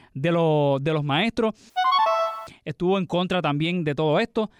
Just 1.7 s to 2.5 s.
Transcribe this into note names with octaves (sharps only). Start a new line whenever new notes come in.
F#5
C6
C#6
A5
E5